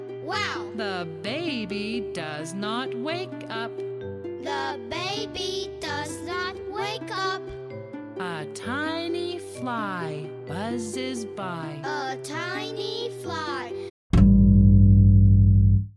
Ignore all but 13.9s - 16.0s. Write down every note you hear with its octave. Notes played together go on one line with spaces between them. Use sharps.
A1 G2